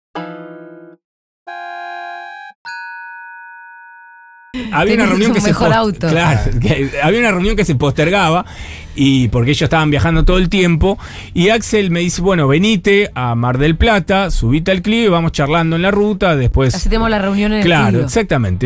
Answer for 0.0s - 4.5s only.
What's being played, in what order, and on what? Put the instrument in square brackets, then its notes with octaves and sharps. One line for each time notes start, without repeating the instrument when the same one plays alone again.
[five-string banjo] E3 F3 D#4 B5
[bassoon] F4 [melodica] G5 G#5
[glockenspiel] A#5 F#6 G#6 D#7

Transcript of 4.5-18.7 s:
había una reunión un que se mejor post- auto. Claro, que había una reunión que se postergaba y porque ellos estaban viajando todo el tiempo y Axel me dice, bueno, venite a Mar del Plata, subite al Clio y vamos charlando en la ruta, después... Así tenemos la reunión en el Claro, Clio. exactamente.